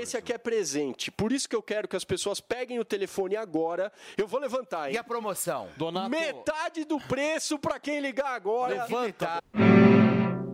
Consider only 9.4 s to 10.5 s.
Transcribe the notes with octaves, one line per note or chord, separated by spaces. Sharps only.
A2 C3 F#3 G3